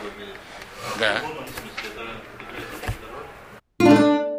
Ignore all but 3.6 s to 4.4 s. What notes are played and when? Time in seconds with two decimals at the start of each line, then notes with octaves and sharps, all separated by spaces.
3.80 F4
3.85 D4
3.91 A3
3.96 D4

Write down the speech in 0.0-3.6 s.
выглядит. Да.